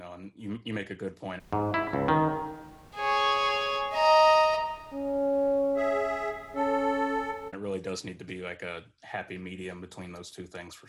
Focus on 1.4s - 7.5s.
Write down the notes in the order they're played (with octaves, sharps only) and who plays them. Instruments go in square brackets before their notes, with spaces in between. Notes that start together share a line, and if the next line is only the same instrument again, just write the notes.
[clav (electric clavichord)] G#2
E4
C#2
D#3
[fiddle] G#4 C#5
D#5 A#5
[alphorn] C#4
[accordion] G#4 E5
[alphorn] C#4 [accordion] A4